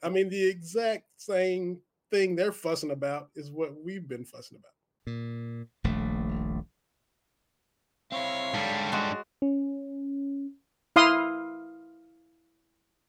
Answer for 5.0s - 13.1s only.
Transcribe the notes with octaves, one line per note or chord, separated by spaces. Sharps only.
A#2
D#1 A#1 A3
C4 E4 C#5 F5
G#2 G3 D4 A4
G#3 F#4
C#4
E4 F5 C6 D#6